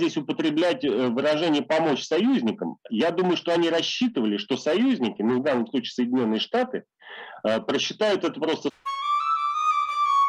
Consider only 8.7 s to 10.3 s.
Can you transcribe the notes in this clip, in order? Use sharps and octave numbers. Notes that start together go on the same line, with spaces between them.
C#6
D6
E6
D6
D#6
D6
D6
C#6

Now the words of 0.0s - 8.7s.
здесь употреблять э, выражение «помочь союзникам». Я думаю, что они рассчитывали, что союзники, ну в данном случае Соединенные Штаты, просчитают это просто